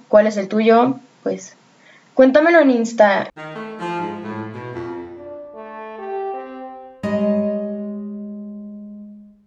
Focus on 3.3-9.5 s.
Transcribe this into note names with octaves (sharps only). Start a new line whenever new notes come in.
D#3
A3
F3
G#2
A2
B2
F2
D4
A3
G4
C4
G3 G#3 C#5 D#5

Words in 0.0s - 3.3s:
¿Cuál es el tuyo? Pues cuéntamelo en Insta.